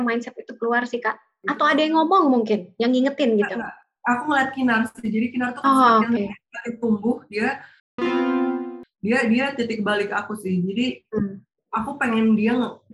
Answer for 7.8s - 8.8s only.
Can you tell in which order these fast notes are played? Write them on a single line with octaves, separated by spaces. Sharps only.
B3 F4 C4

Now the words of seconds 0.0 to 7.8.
mindset itu keluar sih kak? Atau ada yang ngomong mungkin yang ngingetin gitu? Aku ngeliat Kinar sih, jadi Kinar tuh oh, okay. tumbuh dia